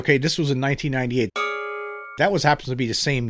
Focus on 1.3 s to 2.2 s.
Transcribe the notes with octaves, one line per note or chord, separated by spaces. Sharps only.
G#4 C#5 D5 D6 D#6 F6 C#7